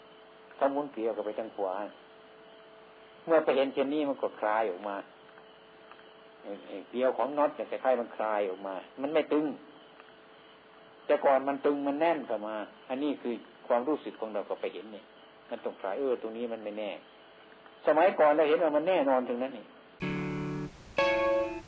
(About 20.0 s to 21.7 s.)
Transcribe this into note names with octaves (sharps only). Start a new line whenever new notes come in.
D3 F#3
E4 F4 C#5 A5